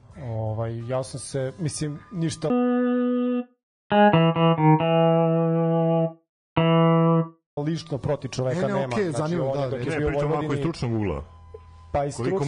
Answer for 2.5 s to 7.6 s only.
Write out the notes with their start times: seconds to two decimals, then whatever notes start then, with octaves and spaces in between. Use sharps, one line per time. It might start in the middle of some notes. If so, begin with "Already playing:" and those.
Already playing: B3
3.92 G#3
4.13 E3
4.36 E3
4.58 D#3
4.80 E3
6.57 E3